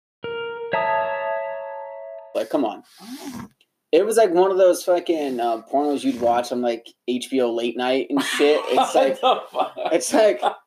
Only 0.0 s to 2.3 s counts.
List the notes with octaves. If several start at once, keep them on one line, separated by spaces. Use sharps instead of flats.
A#4
C#5 E5 A5 A#5 D#6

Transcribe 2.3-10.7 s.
Like, come on. It was like one of those fucking uh, pornos you'd watch on like HBO late night and shit. It's like What the fuck? it's like